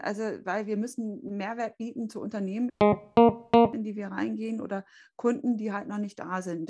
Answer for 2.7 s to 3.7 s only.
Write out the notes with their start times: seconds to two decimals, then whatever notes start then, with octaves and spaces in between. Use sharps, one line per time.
2.81 G#3
3.17 A#3
3.54 A#3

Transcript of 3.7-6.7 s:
in die wir reingehen oder Kunden, die halt noch nicht da sind.